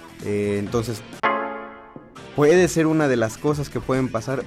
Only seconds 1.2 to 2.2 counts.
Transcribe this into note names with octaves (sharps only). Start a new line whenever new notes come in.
A3 C#4 F4 G#4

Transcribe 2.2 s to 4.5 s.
puede ser una de las cosas que pueden pasar.